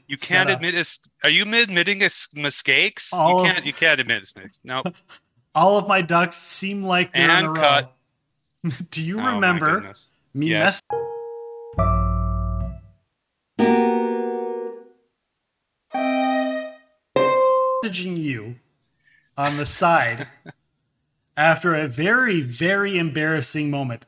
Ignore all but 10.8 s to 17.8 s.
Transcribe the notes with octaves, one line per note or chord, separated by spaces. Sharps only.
A#4 G#5
A#1 G2 F3 C#5 E5 D6
A#3 B3 F#4 G4
C4 D#5 E5 G5
C5